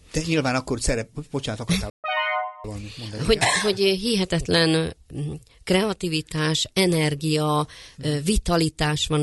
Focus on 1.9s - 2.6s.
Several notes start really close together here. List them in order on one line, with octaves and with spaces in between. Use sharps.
D#5 F#5 A#5 C6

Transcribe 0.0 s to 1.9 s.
De nyilván akkor szerep, bocsánat, akartál